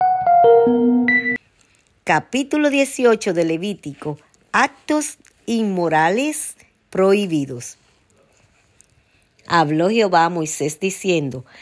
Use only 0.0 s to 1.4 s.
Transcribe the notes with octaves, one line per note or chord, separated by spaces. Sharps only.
F#5
F5
A#4
B3
B6